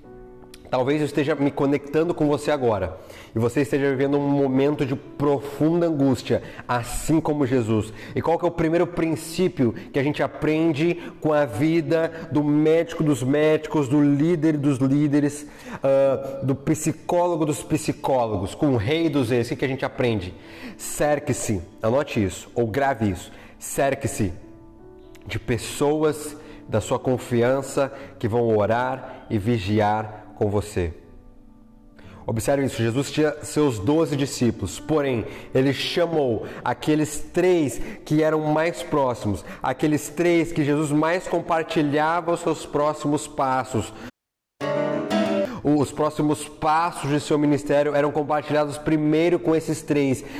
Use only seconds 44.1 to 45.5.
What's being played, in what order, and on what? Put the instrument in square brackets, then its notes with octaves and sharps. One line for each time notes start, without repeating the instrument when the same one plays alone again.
[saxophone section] G2 C#5 F5 [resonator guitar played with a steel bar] D3 G#3
[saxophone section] F#3 A#3 D4
E2 A3
[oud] G#3 A3 D#4 [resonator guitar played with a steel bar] B3 [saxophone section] E4 E5
[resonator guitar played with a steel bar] G3 [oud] D#4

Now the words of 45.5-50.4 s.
Os próximos passos de seu ministério eram compartilhados primeiro com esses três